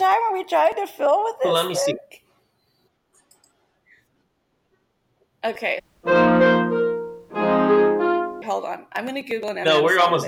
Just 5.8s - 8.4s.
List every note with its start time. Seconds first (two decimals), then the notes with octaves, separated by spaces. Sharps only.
6.06 F3 A#3 D#4 C5
6.39 C5
6.71 A#4
7.35 F3 G#3 C4 D#4 G#4
7.68 G#4
8.00 F4